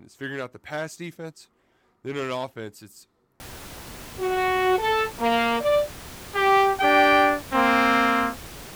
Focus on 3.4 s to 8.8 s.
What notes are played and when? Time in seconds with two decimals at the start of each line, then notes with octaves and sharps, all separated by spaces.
4.19 F#4
4.78 A4
5.19 A#3
5.61 D5
6.34 G4
6.80 D4 G4 G5
7.53 A#3 C4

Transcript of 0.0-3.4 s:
It's figuring out the pass defense. Then on offense, it's